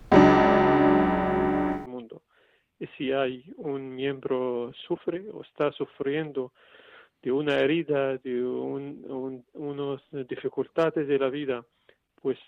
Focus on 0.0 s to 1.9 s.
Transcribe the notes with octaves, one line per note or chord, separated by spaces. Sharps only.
C#2 F#3 D4